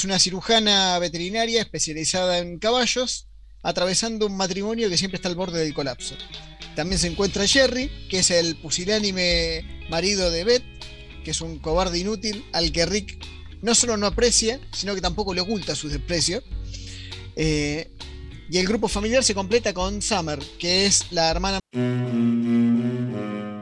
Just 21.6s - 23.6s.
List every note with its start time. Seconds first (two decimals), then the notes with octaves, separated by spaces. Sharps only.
21.74 B2
22.08 A#2
22.44 A#2
22.78 B2
23.13 G#2